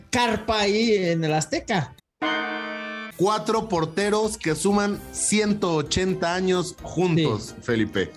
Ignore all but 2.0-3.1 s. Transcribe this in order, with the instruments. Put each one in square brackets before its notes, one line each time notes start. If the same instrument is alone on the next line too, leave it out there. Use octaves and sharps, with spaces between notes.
[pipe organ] A3 D6 [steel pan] D#4 F#5 C6